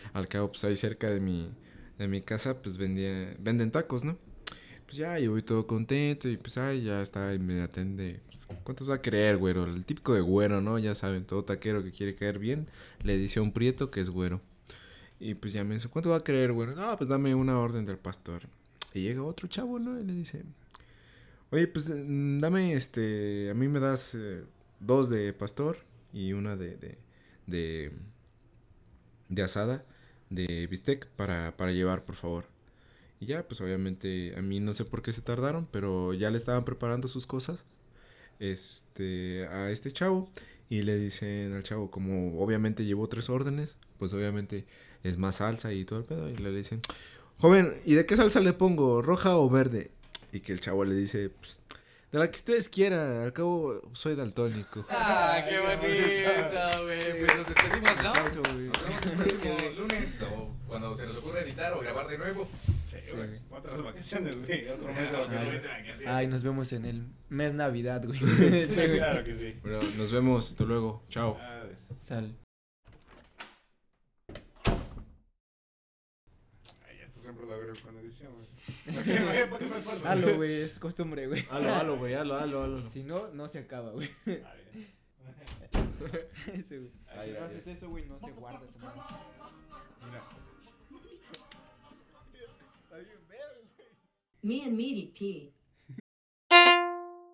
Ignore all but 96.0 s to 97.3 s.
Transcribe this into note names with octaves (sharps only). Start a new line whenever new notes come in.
F4